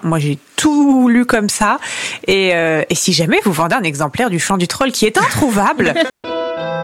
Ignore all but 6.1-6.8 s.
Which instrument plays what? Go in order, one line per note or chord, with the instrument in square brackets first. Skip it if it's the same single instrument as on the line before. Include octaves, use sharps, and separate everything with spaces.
[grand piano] E4 [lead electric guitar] B4
[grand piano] E4
[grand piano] E3 [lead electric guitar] C5